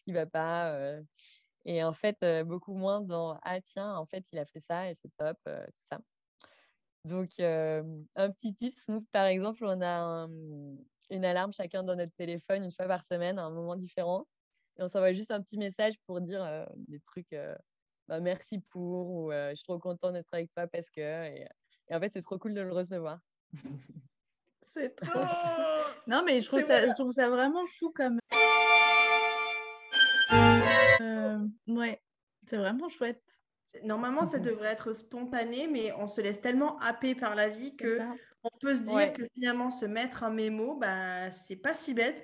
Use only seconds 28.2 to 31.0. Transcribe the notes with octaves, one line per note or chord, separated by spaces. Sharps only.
A4 F5 D6
G6
G#1 A#3 G#4 A5 F6
C5 C#5 E5 B5 A#6 B6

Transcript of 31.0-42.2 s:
Euh, ouais, c'est vraiment chouette. Normalement, ça devrait être spontané, mais on se laisse tellement happer par la vie que on peut se dire que finalement, se mettre un mémo, bah, c'est pas si bête